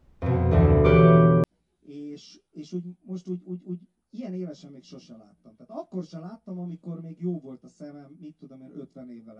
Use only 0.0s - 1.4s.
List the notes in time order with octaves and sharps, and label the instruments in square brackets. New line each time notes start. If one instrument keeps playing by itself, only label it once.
[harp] F2 B2
D2 B2 E3
G4 B4 C#5 D6 F6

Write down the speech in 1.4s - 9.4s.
és, és úgy, most úgy, úgy, úgy ilyen élesen még sose láttam. Tehát akkor se láttam, amikor még jó volt a szemem, mit tudom én, 50 évvel